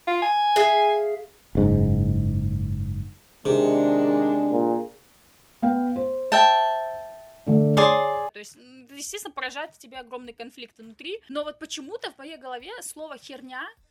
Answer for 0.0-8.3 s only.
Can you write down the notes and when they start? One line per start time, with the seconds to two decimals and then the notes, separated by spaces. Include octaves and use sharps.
0.07 F4
0.22 G#5
0.56 G#4 E5 F5
1.55 F#1 G#2
3.45 C3 D#3 G#3 D4 G#4
4.51 A#2
5.62 B3 F5 G5
5.96 C5
6.32 E5 G5 A5
7.46 D3 A3 D4
7.77 G#4 C#5 D5 C6